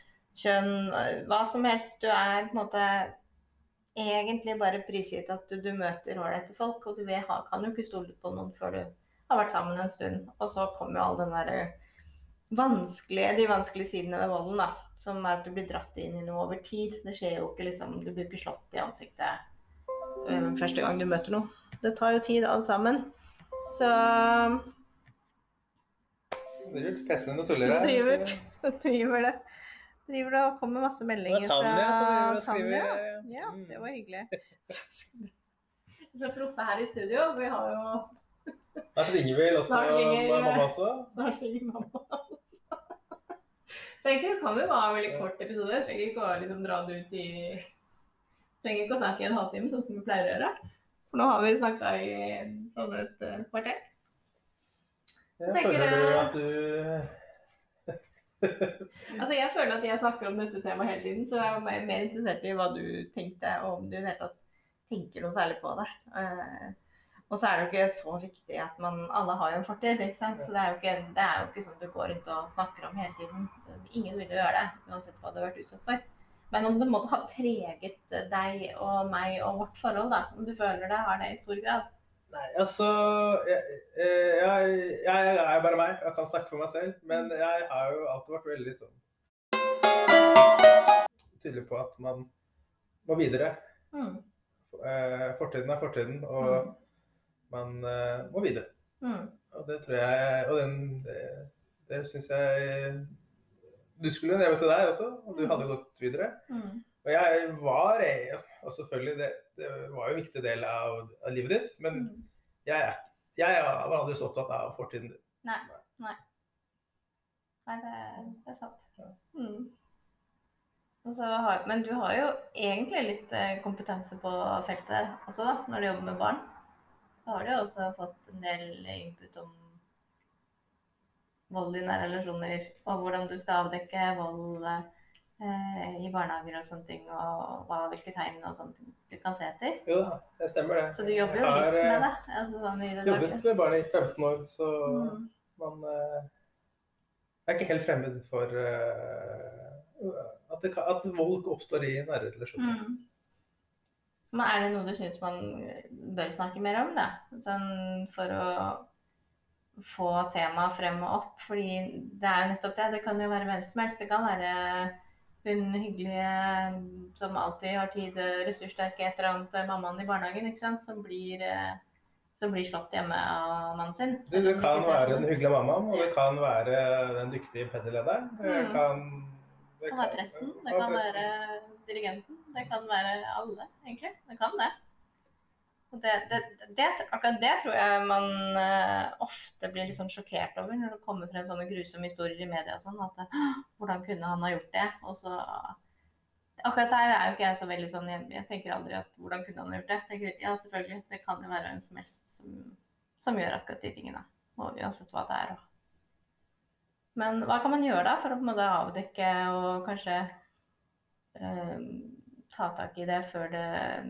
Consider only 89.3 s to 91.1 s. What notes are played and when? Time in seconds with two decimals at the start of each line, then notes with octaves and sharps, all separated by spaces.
89.53 C5
89.83 G#4 C#5 D#5 F5
90.08 E4 D5 F5 B5
90.36 E5 A#5 C6 D6
90.59 D#5 F#5
90.88 G#5 D#6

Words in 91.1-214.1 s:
tydelig på at man må videre. Mm. Eh, Fortiden er fortiden, og Mm. man eh, må videre. Mm. Og det tror jeg Og den, det, det syns jeg Du skulle leve til deg også, og du hadde gått videre. Mm. Og jeg var eh, Og selvfølgelig, det, det var jo en viktig del av, av livet ditt, men Mm. jeg, er- jeg var aldri så opptatt av fortiden. Nei. Nei. Nei, det, er- det er sant. Ja. Mm. Og så har, men du har jo egentlig litt eh, kompetanse på feltet også, da, når du jobber med barn. Da har du jo også fått en del input om vold i nære relasjoner, og hvordan du skal avdekke vold eh, i barnehager og sånne ting, og hva, hvilke tegn og sånne ting du kan se etter. Jo da, det stemmer det. Så du jobber jo litt eh, med det. Altså sånn i det jobbet dagen. med barn i 15 år, så Mm. man eh, er ikke helt fremmed for eh, at, det at vold oppstår i nære relasjoner. Mm. Men er det noe du syns man bør snakke mer om, da? Sånn for å få temaet frem og opp. Fordi det er jo nettopp det. Det kan jo være hvem som helst. Det kan være hun hyggelige som alltid har tid, ressurssterke et eller annet, mammaen i barnehagen, ikke sant, som blir, eh, som blir slått hjemme av mannen sin. Du, det kan være den hyggelige mammaen, og det kan være den dyktige peddelederen. Det Mm. kan, Det kan være presten, det kan være dirigenten, det kan være alle, egentlig. Det kan det. Det, akkurat det tror jeg man eh, ofte blir litt sånn sjokkert over når det kommer frem sånne grusomme historier i media og sånn. At hvordan kunne han ha gjort det? Og så Akkurat der er jo ikke jeg så veldig sånn Jeg, jeg tenker aldri at hvordan kunne han ha gjort det? Tenker, ja, selvfølgelig. Det kan jo være hvem som helst som, som gjør akkurat de tingene. Og uansett hva det er. Og. Men hva kan man gjøre da for å på en måte avdekke og kanskje eh, ta tak i det før det